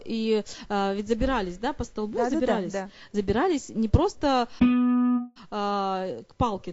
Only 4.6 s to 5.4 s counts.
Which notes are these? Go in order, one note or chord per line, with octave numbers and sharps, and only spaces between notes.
B3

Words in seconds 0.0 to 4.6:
и а, ведь забирались, да, по столбу да, забирались. Да, да, да. Забирались не просто